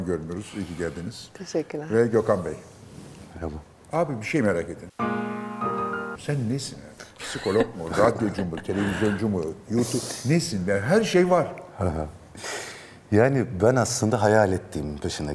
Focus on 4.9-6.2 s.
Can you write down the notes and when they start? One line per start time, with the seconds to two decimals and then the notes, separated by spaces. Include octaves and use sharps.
4.99 A#2 G#3 D6
5.61 A#2 G3 A#3 D#6
5.78 D#6
5.93 F6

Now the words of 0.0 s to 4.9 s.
görmüyoruz. İyi ki geldiniz. Teşekkürler. Ve Gökhan Bey. Merhaba. Abi bir şey merak ettim.